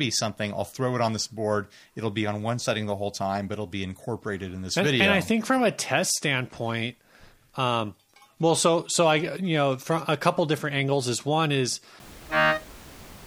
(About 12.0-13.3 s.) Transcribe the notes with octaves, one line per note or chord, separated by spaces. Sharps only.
D#3 A#3 D#4 D#5